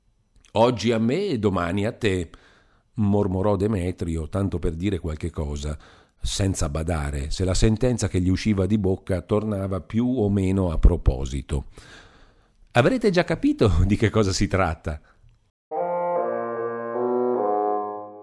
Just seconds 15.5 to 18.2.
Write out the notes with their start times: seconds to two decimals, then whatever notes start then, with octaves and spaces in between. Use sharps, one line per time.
15.71 D#3
15.76 F3
16.16 A#2
16.56 A#2
16.94 B2
17.34 G#2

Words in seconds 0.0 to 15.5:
Oggi a me e domani a te, mormorò Demetrio, tanto per dire qualche cosa, senza badare se la sentenza che gli usciva di bocca tornava più o meno a proposito. Avrete già capito di che cosa si tratta?